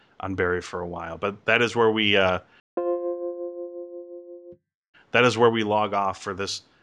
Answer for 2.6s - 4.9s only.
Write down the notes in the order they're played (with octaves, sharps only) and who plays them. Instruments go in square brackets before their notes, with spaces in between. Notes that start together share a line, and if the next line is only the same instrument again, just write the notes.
[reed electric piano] F4 C5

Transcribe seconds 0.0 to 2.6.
on Barry for a while. But that is where we uh,